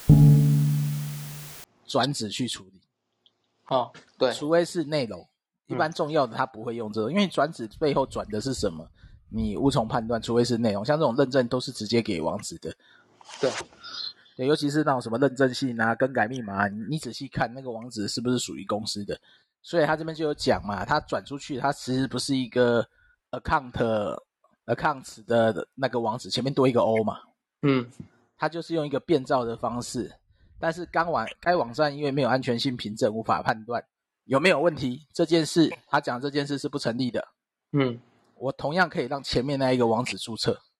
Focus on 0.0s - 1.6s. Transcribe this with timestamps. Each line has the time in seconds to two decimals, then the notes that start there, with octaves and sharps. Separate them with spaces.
0.09 D3 A3 C#4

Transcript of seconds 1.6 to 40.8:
转址去处理，哦，对，除非是内容。一般重要的他不会用这个，因为转址背后转的是什么，你无从判断，除非是内容。像这种认证都是直接给网址的，对，对，尤其是那种什么认证信啊、更改密码，你你仔细看那个网址是不是属于公司的。所以他这边就有讲嘛，他转出去，他其实不是一个 account accounts 的那个网址，前面多一个 O 嘛，嗯，他就是用一个变造的方式，但是刚网该网站因为没有安全性凭证，无法判断。有没有问题？这件事他讲这件事是不成立的。嗯，我同样可以让前面那一个网址注册